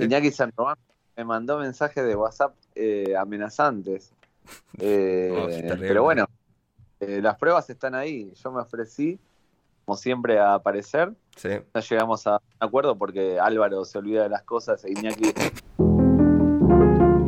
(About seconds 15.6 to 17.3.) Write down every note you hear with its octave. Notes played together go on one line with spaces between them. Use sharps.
E2 B2 G#3
C4
D4
D4
D2 C3 F3 G#3
F4
G#4
F4